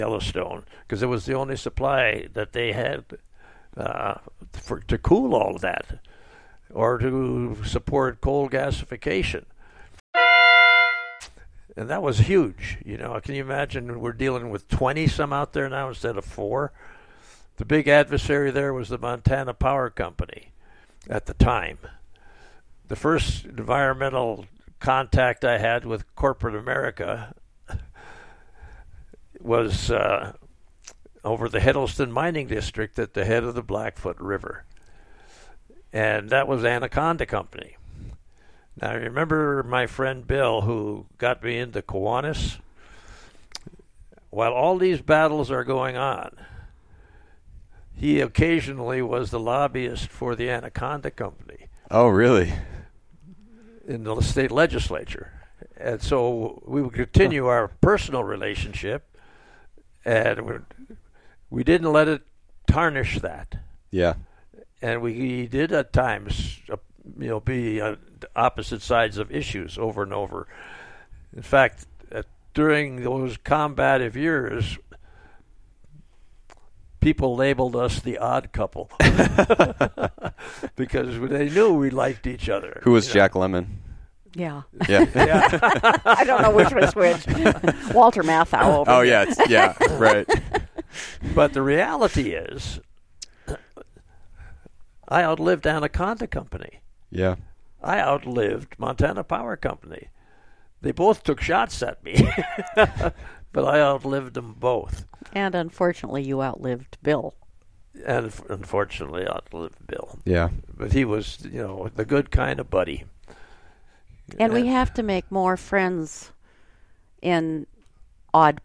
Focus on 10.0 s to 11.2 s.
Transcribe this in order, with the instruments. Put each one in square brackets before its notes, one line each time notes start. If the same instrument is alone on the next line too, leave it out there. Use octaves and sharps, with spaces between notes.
[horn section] B4 F5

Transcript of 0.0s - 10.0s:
Yellowstone because it was the only supply that they had uh, for to cool all that or to support coal gasification.